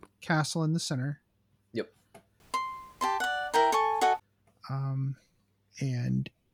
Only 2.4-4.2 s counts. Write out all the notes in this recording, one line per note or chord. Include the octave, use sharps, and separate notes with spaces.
C6
G4 A5 C6
D5 F#5
E4 A#4 G5 A#5
A4 G#5 C#6
F#4 A4 D#5 G#5